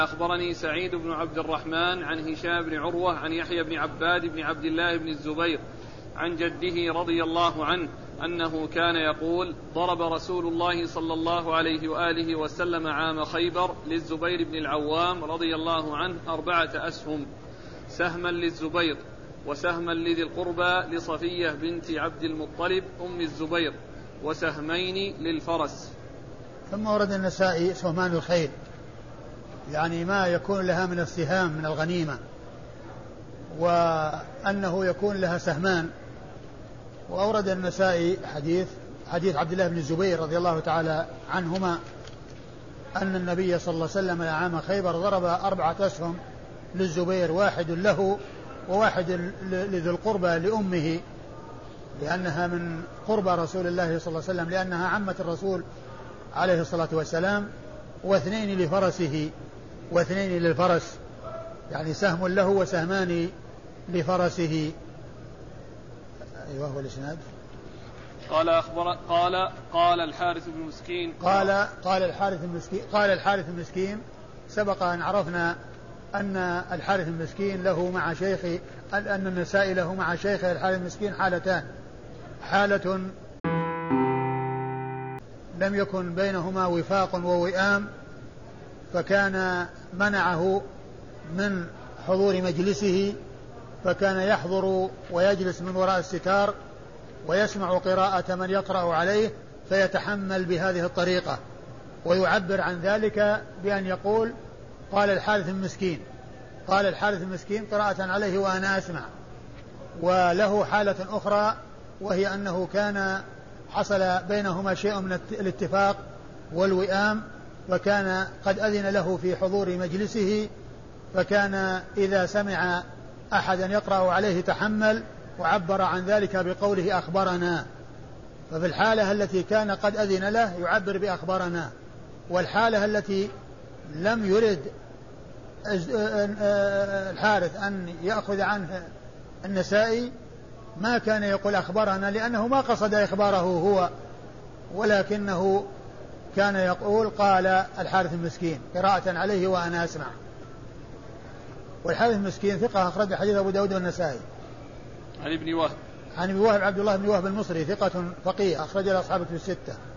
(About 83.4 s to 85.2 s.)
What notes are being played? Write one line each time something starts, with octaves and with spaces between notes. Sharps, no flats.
E3
C3